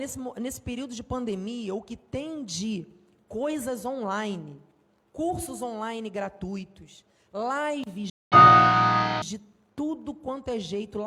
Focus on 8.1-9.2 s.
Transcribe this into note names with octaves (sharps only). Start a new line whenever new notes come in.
A#1 D#4 F5 F#5 D#6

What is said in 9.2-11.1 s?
de tudo quanto é jeito,